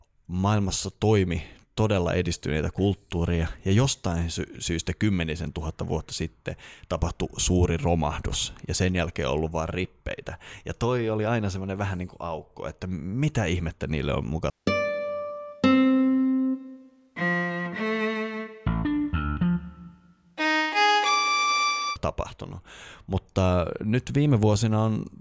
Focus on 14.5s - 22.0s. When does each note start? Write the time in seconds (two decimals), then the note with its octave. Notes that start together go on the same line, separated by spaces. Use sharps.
14.67 D5
15.64 C4
17.17 F3
17.75 A3
18.66 A1
18.85 D4
19.13 D2
19.41 F3
20.38 D#4
20.74 G#4
21.05 D6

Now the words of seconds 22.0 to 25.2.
tapahtunut. Mutta nyt viime vuosina on